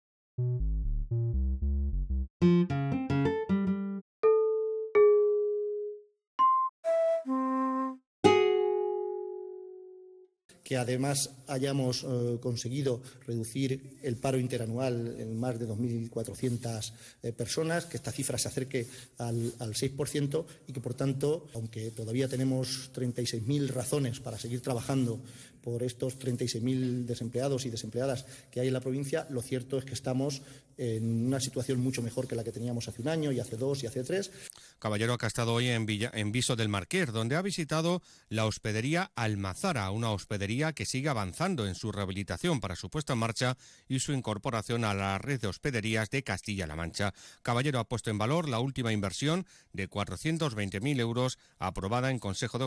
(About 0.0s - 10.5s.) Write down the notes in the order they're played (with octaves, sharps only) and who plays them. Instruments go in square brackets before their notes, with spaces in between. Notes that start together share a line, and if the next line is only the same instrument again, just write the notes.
[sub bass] B2
G#1
D1
A#2
C2
C#2
F#1
C2
[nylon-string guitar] F3
C#3
C4
C#3
A4
G3
G3
[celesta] A4
G#4
C6
[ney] E5
C4
[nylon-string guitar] F#4 G#4